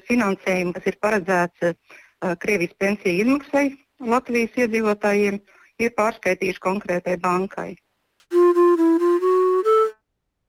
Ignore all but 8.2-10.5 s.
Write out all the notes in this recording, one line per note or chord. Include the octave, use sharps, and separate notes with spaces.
F4
F4
E4
F4
F#4
A4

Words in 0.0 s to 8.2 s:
finansējumu, kas ir paredzēts uh, Krievijas pensiju izmaksai Latvijas iedzīvotājiem, ir pārskaitījuši konkrētai bankai.